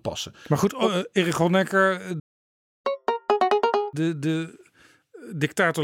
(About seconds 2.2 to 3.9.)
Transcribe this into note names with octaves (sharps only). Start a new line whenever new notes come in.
C#5
A#4
G#4
F#4
G#4
A#4
G#4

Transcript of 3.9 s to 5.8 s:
de, de dictator